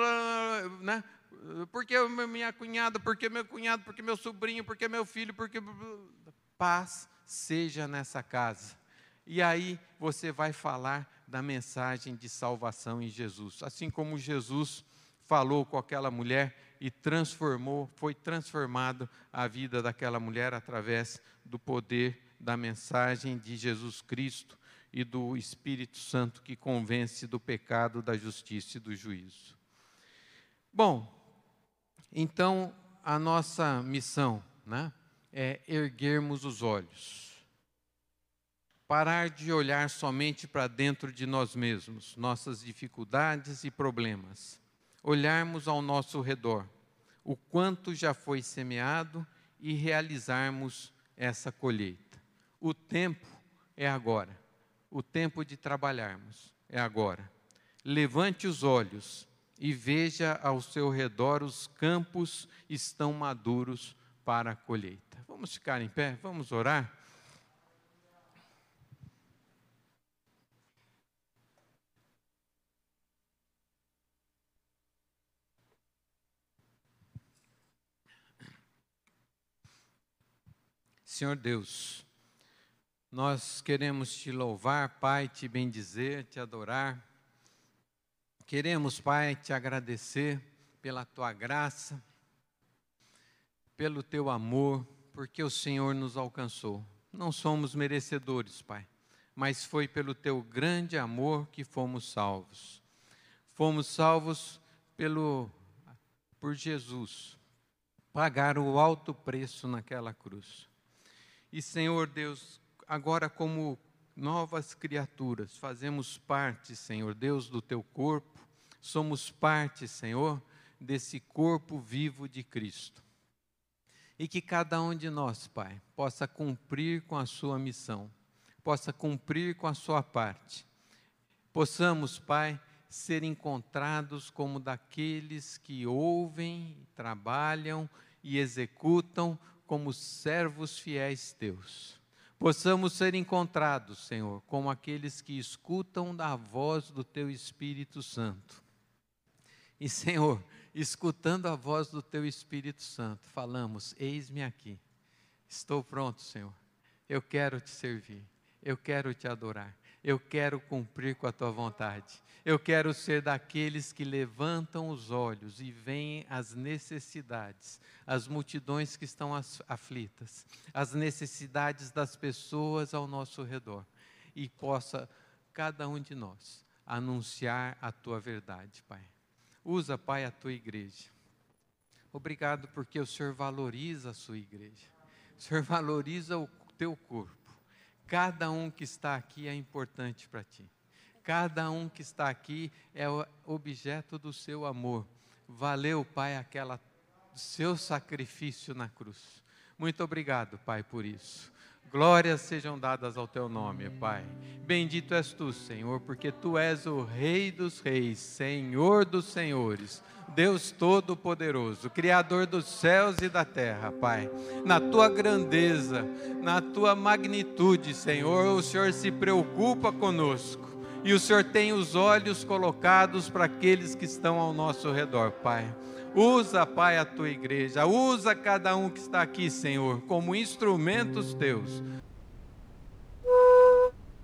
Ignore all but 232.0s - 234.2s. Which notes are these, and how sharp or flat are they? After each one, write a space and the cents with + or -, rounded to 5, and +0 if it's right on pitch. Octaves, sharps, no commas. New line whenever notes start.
B4 +20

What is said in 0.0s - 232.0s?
né? Porque minha cunhada, porque meu cunhado, porque meu sobrinho, porque meu filho, porque paz seja nessa casa. E aí você vai falar da mensagem de salvação em Jesus, assim como Jesus falou com aquela mulher e transformou, foi transformado a vida daquela mulher através do poder da mensagem de Jesus Cristo e do Espírito Santo que convence do pecado, da justiça e do juízo. Bom, então a nossa missão né, é erguermos os olhos, parar de olhar somente para dentro de nós mesmos, nossas dificuldades e problemas, olharmos ao nosso redor, o quanto já foi semeado e realizarmos essa colheita. O tempo é agora. O tempo de trabalharmos é agora. Levante os olhos e veja ao seu redor os campos estão maduros para a colheita. Vamos ficar em pé, vamos orar. Senhor Deus, nós queremos te louvar, Pai, te bendizer, te adorar. Queremos, Pai, te agradecer pela tua graça, pelo teu amor, porque o Senhor nos alcançou. Não somos merecedores, Pai, mas foi pelo teu grande amor que fomos salvos. Fomos salvos pelo por Jesus. Pagar o alto preço naquela cruz. E Senhor Deus, agora como novas criaturas, fazemos parte, Senhor Deus, do teu corpo, somos parte, Senhor, desse corpo vivo de Cristo. E que cada um de nós, Pai, possa cumprir com a sua missão, possa cumprir com a sua parte. Possamos, Pai, ser encontrados como daqueles que ouvem, trabalham e executam como servos fiéis teus possamos ser encontrados, Senhor, como aqueles que escutam da voz do Teu Espírito Santo. E, Senhor, escutando a voz do Teu Espírito Santo, falamos: Eis-me aqui, estou pronto, Senhor, eu quero te servir, eu quero te adorar. Eu quero cumprir com a tua vontade. Eu quero ser daqueles que levantam os olhos e veem as necessidades, as multidões que estão aflitas, as necessidades das pessoas ao nosso redor e possa cada um de nós anunciar a tua verdade, Pai. Usa, Pai, a tua igreja. Obrigado porque o Senhor valoriza a sua igreja. O Senhor valoriza o teu corpo. Cada um que está aqui é importante para ti. Cada um que está aqui é objeto do seu amor. Valeu, Pai, aquela seu sacrifício na cruz. Muito obrigado, Pai, por isso. Glórias sejam dadas ao teu nome, Pai. Bendito és tu, Senhor, porque tu és o Rei dos Reis, Senhor dos Senhores, Deus Todo-Poderoso, Criador dos céus e da terra, Pai. Na tua grandeza, na tua magnitude, Senhor, o Senhor se preocupa conosco. E o Senhor tem os olhos colocados para aqueles que estão ao nosso redor, Pai. Usa, Pai, a tua igreja, usa cada um que está aqui, Senhor, como instrumentos teus